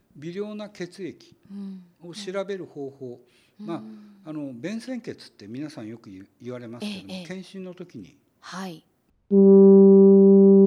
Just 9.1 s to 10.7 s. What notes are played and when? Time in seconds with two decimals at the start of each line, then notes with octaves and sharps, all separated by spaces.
9.33 G3